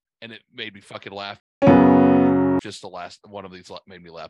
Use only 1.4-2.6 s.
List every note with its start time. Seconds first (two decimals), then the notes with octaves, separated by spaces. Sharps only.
1.62 C#4
1.67 F#2 C#3 F#3 B3